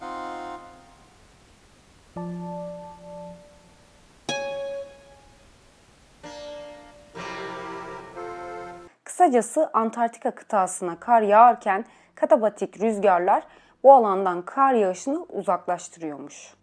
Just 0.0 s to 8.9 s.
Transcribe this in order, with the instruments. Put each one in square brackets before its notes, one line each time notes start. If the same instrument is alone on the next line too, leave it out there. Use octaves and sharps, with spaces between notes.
[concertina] C4 D#4 F4 D#5 F5 F#5
[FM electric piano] F3 D5 A5
[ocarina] C#5 [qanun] G#5
[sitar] A#3 D4
[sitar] F2 C3 F#3 [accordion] E4 G4 A#4
[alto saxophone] F4 [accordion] A4 C5